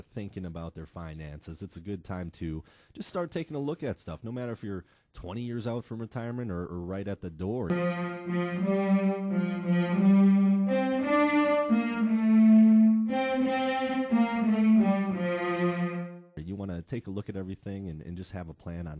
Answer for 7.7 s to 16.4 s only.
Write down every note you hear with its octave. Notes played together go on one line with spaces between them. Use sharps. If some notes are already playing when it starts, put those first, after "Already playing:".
Already playing: F3
F3
G3
F3
F3
G3
C4
D4
A#3
A3
C4
C4
A#3
A3
G3
F3